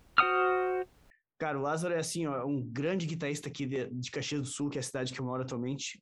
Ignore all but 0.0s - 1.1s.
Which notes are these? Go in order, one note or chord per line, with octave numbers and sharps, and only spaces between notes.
F#4 C5 F#5 D#6 F6